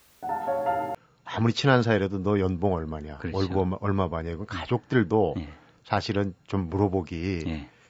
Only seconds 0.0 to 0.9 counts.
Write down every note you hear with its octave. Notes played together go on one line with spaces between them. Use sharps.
F#5
F5 A5
C#5 F5
F5 A5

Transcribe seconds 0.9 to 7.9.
아무리 친한 사이라도 너 연봉 얼마냐, 그렇죠. 월급 얼마, 받냐, 이건 가족들도 네. 사실은 좀 물어보기 네.